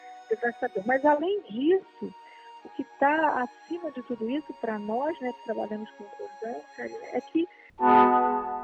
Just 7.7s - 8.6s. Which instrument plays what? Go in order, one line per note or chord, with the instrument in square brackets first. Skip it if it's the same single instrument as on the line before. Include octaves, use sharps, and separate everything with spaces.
[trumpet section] G#3 B3 F#4 A5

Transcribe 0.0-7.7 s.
devastador. Mas, além disso, o que está acima de tudo isso para nós, né, que trabalhamos com inclusão, é que